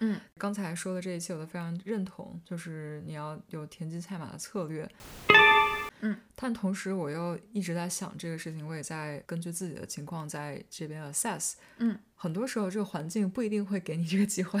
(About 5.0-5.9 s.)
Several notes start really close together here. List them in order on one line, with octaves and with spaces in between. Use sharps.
G#4 A5 D6